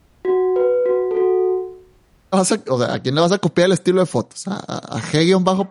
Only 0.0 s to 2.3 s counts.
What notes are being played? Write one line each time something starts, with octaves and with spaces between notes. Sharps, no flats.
F#4
B4
F#4
A4
F#4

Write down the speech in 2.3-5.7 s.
vas a, o sea, ¿a quién le vas a copiar el estilo de fotos? ¿A, a, a G-Bajo